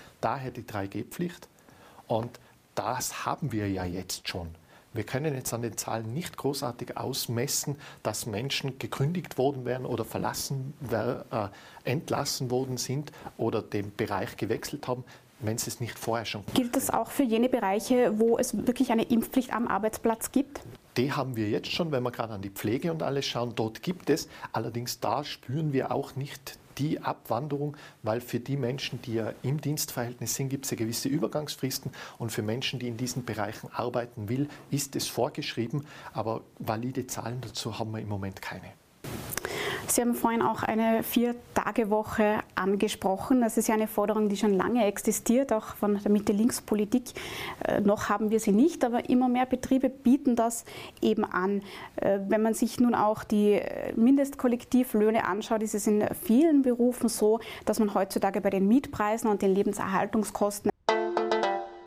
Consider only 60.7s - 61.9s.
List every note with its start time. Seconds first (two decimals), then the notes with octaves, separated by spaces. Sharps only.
60.89 A3 F4
61.17 A3
61.31 A3
61.43 G3